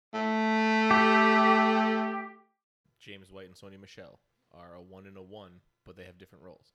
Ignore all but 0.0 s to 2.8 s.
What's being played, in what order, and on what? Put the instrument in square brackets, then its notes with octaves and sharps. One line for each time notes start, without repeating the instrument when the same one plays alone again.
[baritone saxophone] A3
[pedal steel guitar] G4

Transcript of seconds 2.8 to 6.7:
James White and Sony Michel are a one and a one, but they have different roles.